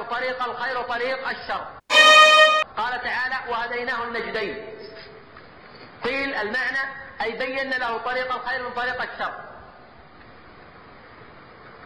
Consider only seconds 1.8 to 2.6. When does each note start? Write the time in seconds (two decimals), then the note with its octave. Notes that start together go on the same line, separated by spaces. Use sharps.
1.93 D#5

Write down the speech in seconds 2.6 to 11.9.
قال تعالى وهديناه النجدين قيل المعنى أي بين له طريق الخير من طريق الشر.